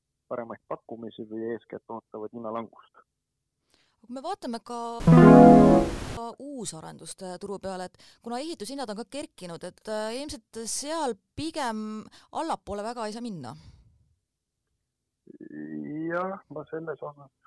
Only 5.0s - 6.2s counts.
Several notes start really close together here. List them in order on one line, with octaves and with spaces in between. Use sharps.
E3 B3 F4 G#3 C#4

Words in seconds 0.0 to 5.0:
paremaid pakkumisi või eeskätt ootavad hinnalangust kui me vaatame ka